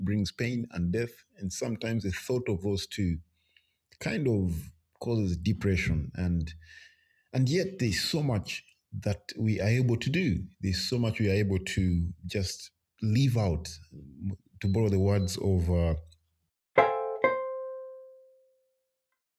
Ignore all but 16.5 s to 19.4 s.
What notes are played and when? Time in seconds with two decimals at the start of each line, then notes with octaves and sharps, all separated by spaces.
16.78 A4 C5 E5 F5 G5 G#5
17.24 C5